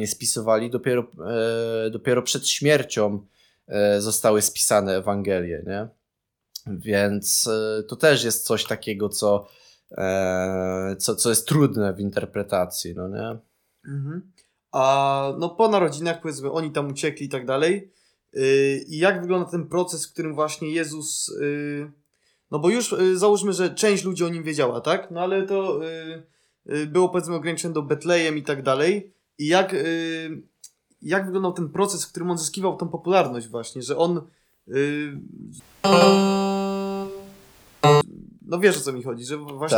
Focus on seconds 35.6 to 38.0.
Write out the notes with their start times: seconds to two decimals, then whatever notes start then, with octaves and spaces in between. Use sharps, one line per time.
35.84 G3
35.93 F3
36.01 G3
37.84 D3